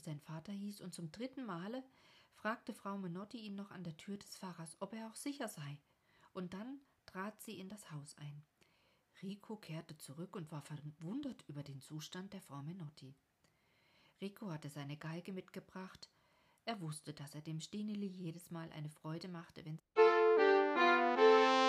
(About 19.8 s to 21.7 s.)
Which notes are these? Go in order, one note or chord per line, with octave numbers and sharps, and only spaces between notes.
F4 A4
D4 G4
B3 F4
C4 A4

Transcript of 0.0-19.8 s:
sein Vater hieß, und zum dritten Male fragte Frau Menotti ihn noch an der Tür des Pfarrers, ob er auch sicher sei. Und dann trat sie in das Haus ein. Rico kehrte zurück und war verwundert über den Zustand der Frau Menotti. Rico hatte seine Geige mitgebracht. Er wusste, dass er dem Stineli jedes Mal eine Freude machte, wenn